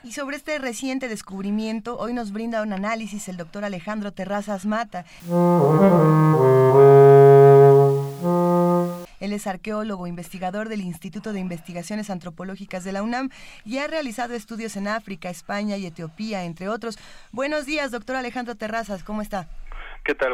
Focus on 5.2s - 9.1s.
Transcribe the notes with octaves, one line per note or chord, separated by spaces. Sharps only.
F3
C#3
D#3
G3
F3
D#3
C3
C#3
F3